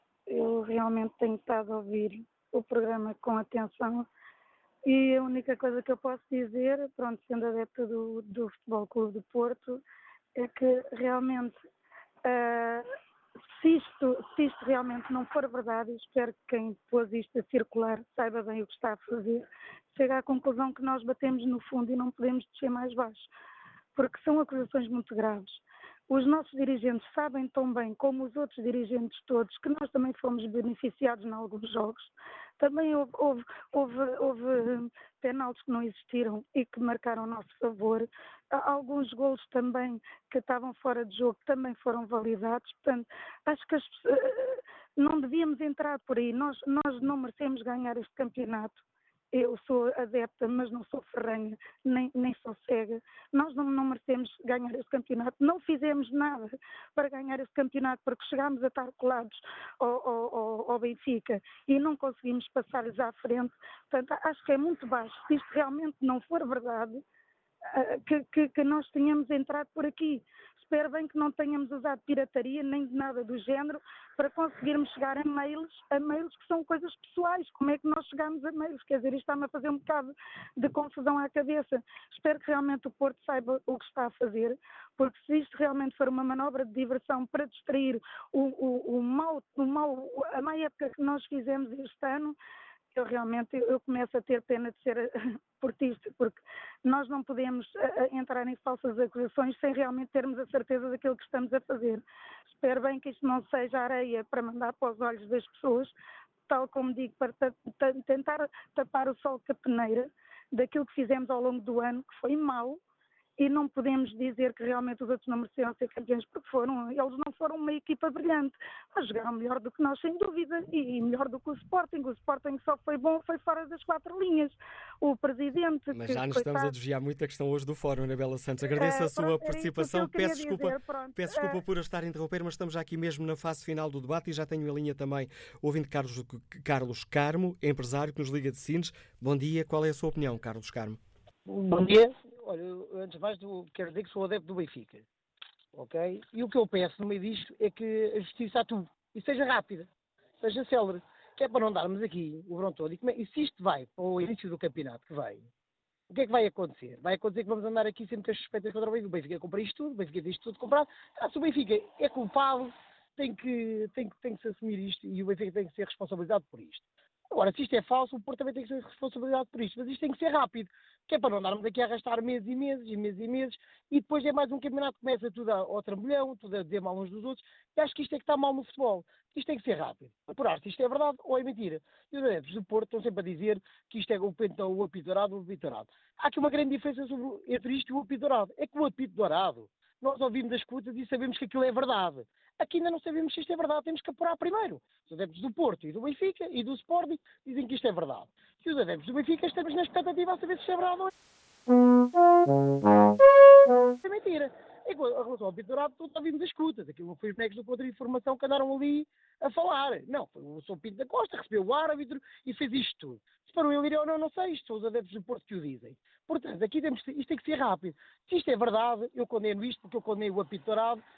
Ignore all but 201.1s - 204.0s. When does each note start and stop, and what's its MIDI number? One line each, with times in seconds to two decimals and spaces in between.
201.69 202.01 59
202.15 202.43 65
202.47 202.75 49
202.83 203.09 44
203.20 203.61 73
203.67 203.90 59